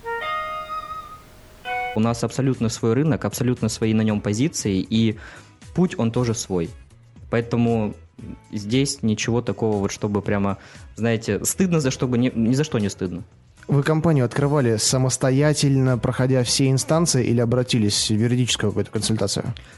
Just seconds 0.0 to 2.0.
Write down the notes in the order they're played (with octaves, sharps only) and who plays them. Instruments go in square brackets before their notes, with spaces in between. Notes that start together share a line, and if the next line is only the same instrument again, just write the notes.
[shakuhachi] A#4
[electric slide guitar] D#5 F5 [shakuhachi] D#6
[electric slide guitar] B4 [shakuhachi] F#5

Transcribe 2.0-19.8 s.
У нас абсолютно свой рынок, абсолютно свои на нем позиции, и путь он тоже свой. Поэтому здесь ничего такого, вот чтобы прямо, знаете, стыдно за что бы, ни, ни за что не стыдно. Вы компанию открывали самостоятельно, проходя все инстанции, или обратились в юридическую какую-то консультацию?